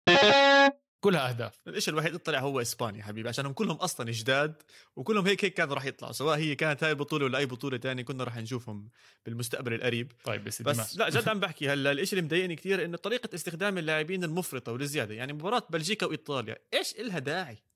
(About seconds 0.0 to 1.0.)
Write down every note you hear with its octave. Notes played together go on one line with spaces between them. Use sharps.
F3
C#4
G#3
C#4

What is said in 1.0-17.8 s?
كلها أهداف. الشيء الوحيد اللي طلع هو إسبانيا حبيبي عشانهم كلهم أصلا جداد وكلهم هيك هيك كانوا راح يطلعوا سواء هي كانت هاي البطوله ولا أي بطولة تانية كنا راح نشوفهم بالمستقبل القريب. طيب بس بس لا جد عم بحكي هلا الشيء اللي مضايقني كثير إنه طريقة استخدام اللاعبين المفرطة والزيادة يعني مباراة بلجيكا وإيطاليا إيش إلها داعي؟